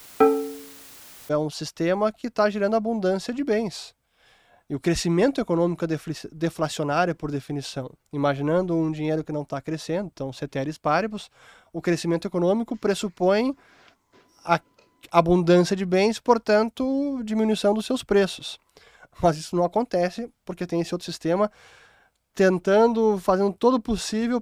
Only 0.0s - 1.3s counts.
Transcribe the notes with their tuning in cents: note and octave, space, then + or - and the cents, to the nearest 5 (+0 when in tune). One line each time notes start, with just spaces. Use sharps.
C#4 +0 A4 +10 G5 -25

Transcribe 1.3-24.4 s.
é um sistema que está gerando abundância de bens. E o crescimento econômico é deflacionário por definição. Imaginando um dinheiro que não está crescendo, então ceteris paribus, o crescimento econômico pressupõe a abundância de bens, portanto, diminuição dos seus preços. Mas isso não acontece porque tem esse outro sistema tentando, fazendo todo o possível